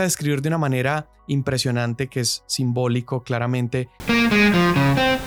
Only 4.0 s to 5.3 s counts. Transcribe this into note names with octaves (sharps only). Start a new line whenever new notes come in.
A#3
G#3
F3
C#3
C4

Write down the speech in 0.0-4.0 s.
a describir de una manera impresionante que es simbólico claramente.